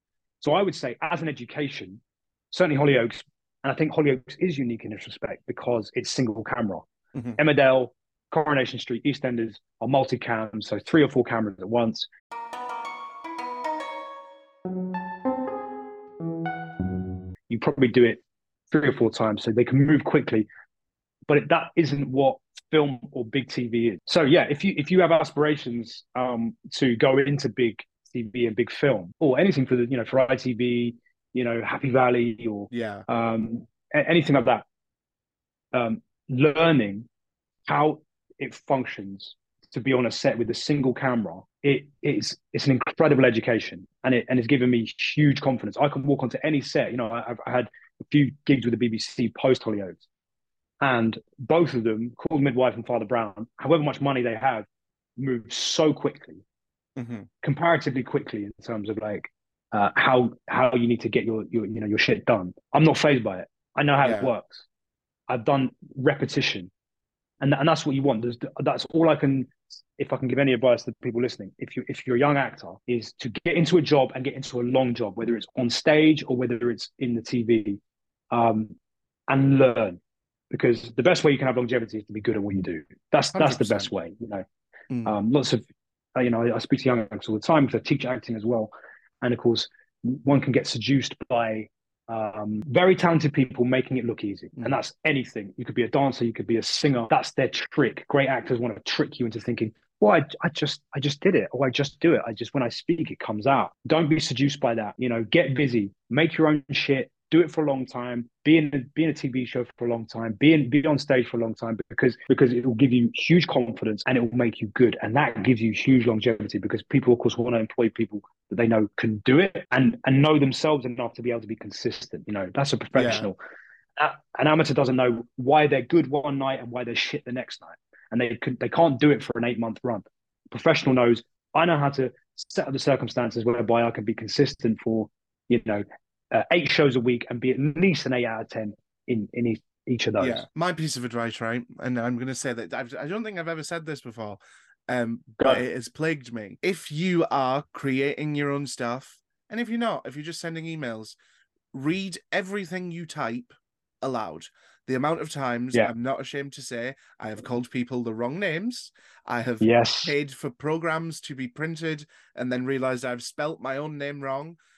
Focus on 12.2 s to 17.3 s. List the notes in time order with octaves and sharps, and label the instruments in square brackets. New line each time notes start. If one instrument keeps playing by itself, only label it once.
[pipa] A#3
B3
A#3
C#6
E4
B3
D#4
C#5
[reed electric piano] F#3
A5
C4
G#4
E3
F#5
F#2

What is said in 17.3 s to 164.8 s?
You probably do it three or four times, so they can move quickly. But it, that isn't what film or big TV is. So yeah, if you if you have aspirations um, to go into big TV and big film or anything for the you know for ITV, you know Happy Valley or Yeah. um, anything like that, um, learning how it functions to be on a set with a single camera, it, it's it's an incredible education, and it and it's given me huge confidence. I can walk onto any set. You know, I, I've I had a few gigs with the BBC post Hollyoaks, and both of them, called Midwife and Father Brown, however much money they have, move so quickly hmm comparatively quickly in terms of like uh, how how you need to get your your you know your shit done. I'm not phased by it. I know how Yeah. it works. I've done repetition, and and that's what you want. There's, that's all I can. If I can give any advice to people listening, if you if you're a young actor, is to get into a job and get into a long job, whether it's on stage or whether it's in the TV, um, and learn. Because the best way you can have longevity is to be good at what you do. That's that's the best way. You know, Mm. um, lots of, uh, you know, I, I speak to young actors all the time because I teach acting as well. And of course, one can get seduced by um, very talented people making it look easy. Mm. And that's anything. You could be a dancer, you could be a singer. That's their trick. Great actors want to trick you into thinking, well, I, I just, I just did it, or I just do it. I just, when I speak, it comes out. Don't be seduced by that. You know, get busy, make your own shit, do it for a long time, be in, a, be in a TV show for a long time, be in, be on stage for a long time because, because it will give you huge confidence and it will make you good. And that gives you huge longevity because people, of course, want to employ people that they know can do it and, and know themselves enough to be able to be consistent. You know, that's a professional. A- An amateur doesn't know why they're good one night and why they're shit the next night. And they could, they can't do it for an eight month run. Professional knows I know how to set up the circumstances whereby I can be consistent for, you know, uh, eight shows a week and be at least an eight out of 10 in, in each, each of those. Yeah. My piece of advice, right? And I'm going to say that I've, I don't think I've ever said this before, um, but it has plagued me. If you are creating your own stuff, and if you're not, if you're just sending emails, read everything you type aloud. The amount of times Yeah. I'm not ashamed to say I have called people the wrong names. I have Yes. paid for programs to be printed and then realized I've spelt my own name wrong